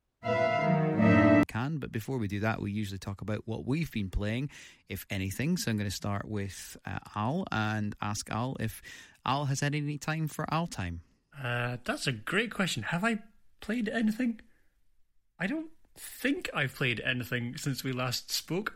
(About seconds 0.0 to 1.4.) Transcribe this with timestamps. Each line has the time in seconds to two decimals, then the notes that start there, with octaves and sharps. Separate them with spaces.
0.24 A#2 B4 E5 F5
0.58 D#3 F#3
0.99 F#2 A2 A#3 D4 D#4 E5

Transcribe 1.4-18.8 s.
can. But before we do that, we usually talk about what we've been playing, if anything. So I'm going to start with uh, Al and ask Al if Al has had any time for Al time. Uh, that's a great question. Have I played anything? I don't think I've played anything since we last spoke.